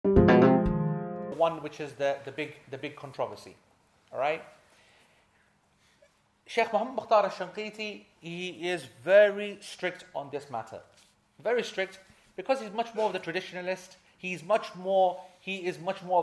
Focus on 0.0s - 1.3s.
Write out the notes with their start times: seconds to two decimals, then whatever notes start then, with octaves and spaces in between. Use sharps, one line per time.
0.04 G3
0.16 G2 F3 G#3
0.28 B2
0.41 C3
0.66 D#3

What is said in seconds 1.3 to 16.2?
one which is the, the big the big controversy. Alright? Sheikh Muhammad Mukhtar al-Shanqiti, he is very strict on this matter. Very strict because he's much more of the traditionalist. He's much more, he is much more